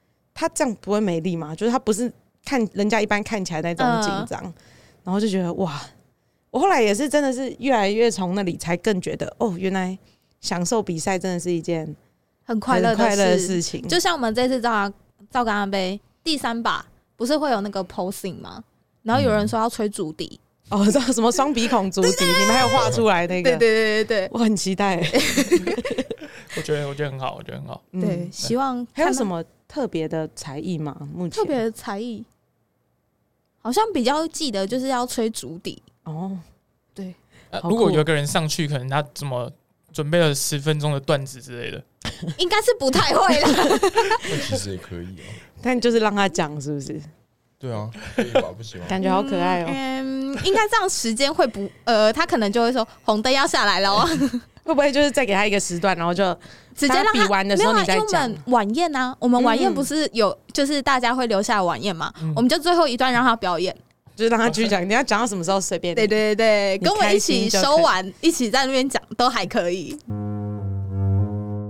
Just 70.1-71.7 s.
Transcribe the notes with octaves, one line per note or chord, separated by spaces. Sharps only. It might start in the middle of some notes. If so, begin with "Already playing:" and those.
Already playing: G#2
G2
G2
G#2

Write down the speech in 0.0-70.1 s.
他这样不会没力吗？就是他不是看人家一般看起来那种紧张，然后就觉得哇，我后来也是真的是越来越从那里才更觉得，哦，原来享受比赛真的是一件很快乐快乐的的事情，就像我们这次造港造港杯第三把，不是会有那个 posing 吗？然后有人说要吹竹笛，哦，知道什么双鼻孔竹笛，你们还有画出来那个，对对对对我很期待。我觉得我觉得很好，我觉得很好。嗯对对，希望还有什么特别的才艺吗？目前特别的才艺？好像比较记得就是要吹竹笛，哦，呃如果有个人上去，可能他怎么准备了十分钟的段子之类的，应该是不太会啦。那其实也可以啊。但就是让他讲，是不是？对啊，可以吧？不行吗？感觉好可爱哦、嗯，应该这样时间会不呃，他可能就会说红灯要下来了哦，会不会就是再给他一个时段，然后就直接比完的时候没有啊你再讲？晚宴啊，我们晚宴嗯不是有就是大家会留下来晚宴嘛，嗯我们就最后一段让他表演。就是让他继续讲，你要讲到什么时候随便。对对对对，跟我一起收完，一起在那边讲都还可以。